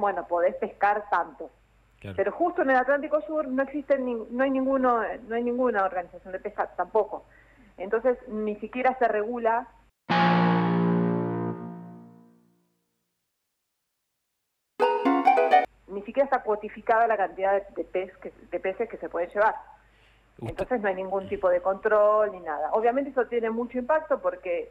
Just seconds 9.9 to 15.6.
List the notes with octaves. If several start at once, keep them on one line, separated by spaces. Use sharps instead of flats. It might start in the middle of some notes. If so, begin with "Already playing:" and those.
A#2 F3 G#5
G#4 B4 A5 A#5
C#4 F4 F5 F#5
F#5 G5
G#4 B4 E5
D5 D#5 F#5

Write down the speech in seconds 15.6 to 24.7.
ni siquiera está cuotificada la cantidad de, pez que, de peces que se pueden llevar. Entonces no hay ningún tipo de control ni nada. Obviamente eso tiene mucho impacto porque